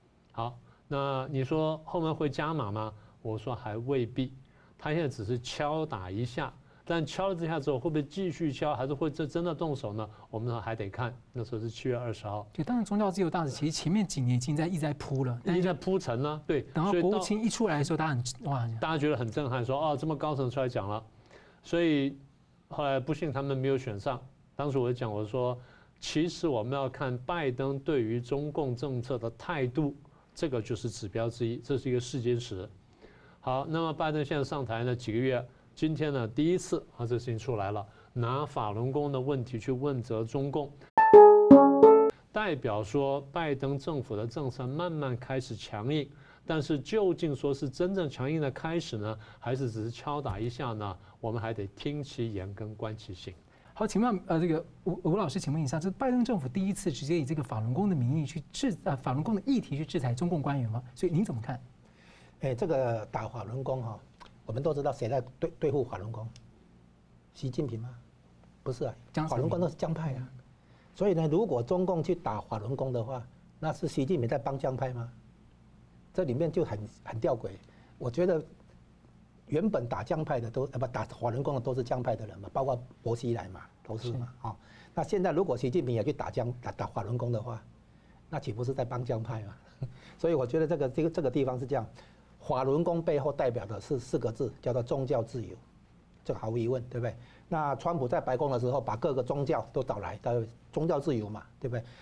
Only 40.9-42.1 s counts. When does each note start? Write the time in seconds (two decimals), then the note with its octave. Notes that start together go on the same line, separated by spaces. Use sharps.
40.98 A5
41.14 G#4
41.51 C#4
41.83 A4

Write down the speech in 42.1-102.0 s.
代表说拜登政府的政策慢慢开始强硬，但是究竟说是真正强硬的开始呢，还是只是敲打一下呢？我们还得听其言跟观其行。好，请问呃，这个吴吴老师，请问一下，这拜登政府第一次直接以这个法轮功的名义去制呃法轮功的议题去制裁中共官员吗？所以您怎么看？哎，这个打法轮功哈，我们都知道谁在对对付法轮功。习近平吗？不是啊，法轮功都是江派啊。所以呢，如果中共去打法轮功的话，那是习近平在帮江派吗？这里面就很很吊诡。我觉得原本打江派的都呃不打法轮功的都是江派的人嘛，包括薄熙来嘛，都是嘛啊。那现在如果习近平也去打江打打法轮功的话，那岂不是在帮江派嘛？所以我觉得这个这个这个地方是这样，法轮功背后代表的是四个字，叫做宗教自由。这个毫无疑问，对不对？那川普在白宫的时候，把各个宗教都找来，的宗教自由嘛，对不对？